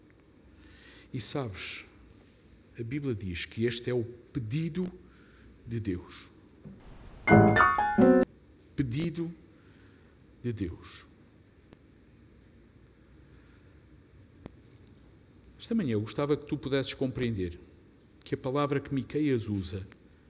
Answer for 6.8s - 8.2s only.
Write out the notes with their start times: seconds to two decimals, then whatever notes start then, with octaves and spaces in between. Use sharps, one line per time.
7.27 A1 G#2 G3 E4 F#6 C7
7.56 C#6 D#6 F6 F#6 A6
7.78 G#5
7.98 F#3 B3 C4